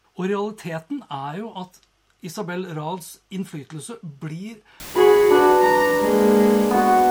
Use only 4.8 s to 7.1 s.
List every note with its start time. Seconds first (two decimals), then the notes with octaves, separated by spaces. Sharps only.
4.96 F#4 G#4 C#5 B5
5.30 D4 F#4 B4
5.63 A#5
6.01 G#3 A#3
6.71 B3 F#4